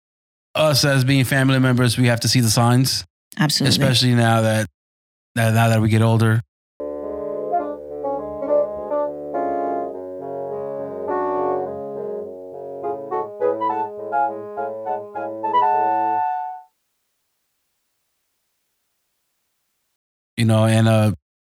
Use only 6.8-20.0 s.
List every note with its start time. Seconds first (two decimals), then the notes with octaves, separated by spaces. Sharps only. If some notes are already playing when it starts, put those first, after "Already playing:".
Already playing: D2 D3
7.02 G#3
7.30 D2
7.52 F4
7.59 D2 D4
7.89 D3
8.04 C#4
8.17 G#3
8.42 C#4
8.47 D2 D4
8.76 D2
8.91 D4
9.05 D3
9.34 G#3 C#4 F4
9.62 F#2
9.93 F#2
10.20 C#3
10.51 G#3
10.79 F#2
11.08 F#2 D4 F#4
11.37 C#3
11.66 G#3
11.96 F#2
12.24 F#2
12.53 C#3
12.83 A2 F4 G#4
13.11 G#3 F#4 A4
13.40 A2 G#4 B4
13.61 B5
13.69 G#3 F#5 A5
13.98 A2
14.12 F5 G#5
14.28 G#3
14.57 A2 F5 G#5
14.85 G#3 F#5 A5
15.15 A2 F5 G#5
15.43 G#3 A5
15.53 B5
15.62 F#5 A5
15.72 A2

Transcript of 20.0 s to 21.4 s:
You know, and uh,